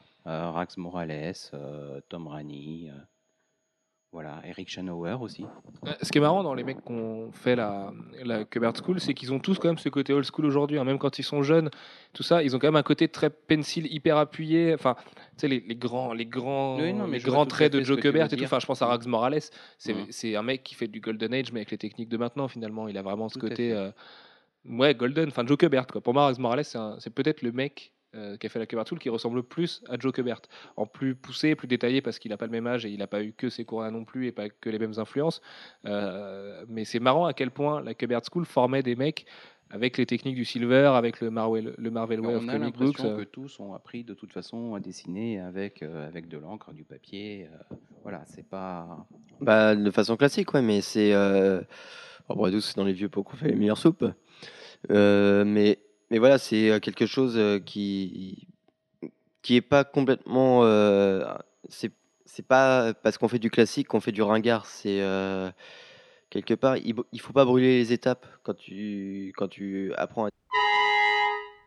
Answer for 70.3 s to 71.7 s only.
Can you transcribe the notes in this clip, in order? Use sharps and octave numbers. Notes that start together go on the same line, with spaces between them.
G#4 A#5 B5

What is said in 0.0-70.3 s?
euh, Rax Morales, Tom Rani, voilà, Eric Schanauer aussi. Ce qui est marrant dans les mecs qui ont fait la, la Kubert School, c'est qu'ils ont tous quand même ce côté old school aujourd'hui. hein. Même quand ils sont jeunes, tout ça, ils ont quand même un côté très pencil, hyper appuyé. Enfin, tu sais, les, les grands, les grands, Oui, non, mais les grands traits de Joe Kubert et tout. Enfin, je pense à Rax Morales. C'est c'est un mec qui fait du Golden Age, mais avec les techniques de maintenant, finalement. Il a vraiment ce Tout côté. euh, ouais, Golden. Enfin, Joe Kubert, quoi. Pour moi, Morales, c'est peut-être le mec. euh, qui a fait la Kubert School qui ressemble le plus à Joe Kubert en plus poussé, plus détaillé parce qu'il n'a pas le même âge et il n'a pas eu que ses cours non plus et pas que les mêmes influences. Euh, mais c'est marrant à quel point la Kubert School formait des mecs avec les techniques du Silver, avec le Marvel, le Marvel Way of on a Comic l'impression euh. que tous ont appris de toute façon à dessiner avec, euh, avec de l'encre, du papier. euh, voilà, c'est pas. Bah, de façon classique, ouais, mais c'est. Euh... Après tout, c'est dans les vieux pots qu'on fait les meilleures soupes. Euh, mais, mais voilà, c'est euh, quelque chose euh, qui qui est pas complètement. C'est c'est pas parce qu'on fait du classique qu'on fait du ringard. C'est euh, quelque part, il, il faut pas brûler les étapes quand tu quand tu apprends à